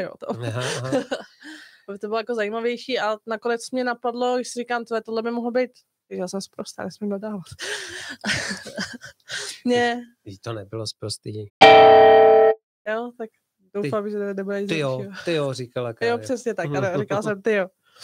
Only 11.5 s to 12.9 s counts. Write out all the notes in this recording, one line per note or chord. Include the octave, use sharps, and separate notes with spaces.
A4 D#5 E5 G5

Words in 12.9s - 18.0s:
Jo, tak doufám, ty, že to nebude nic Ty jo, ty jo, říkala Kája. Jo, přesně tak, ano, říkala jsem ty jo.